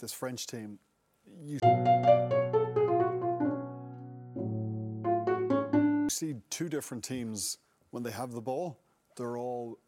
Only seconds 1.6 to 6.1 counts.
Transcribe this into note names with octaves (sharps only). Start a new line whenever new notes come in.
B2 F#3 F5
F5
F5
D5
C#5
A4
G#4
F4
F#4
F4
D4
C#4
A2 F#3
F4
F#4
C#4
D4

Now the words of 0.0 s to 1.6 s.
this French team, you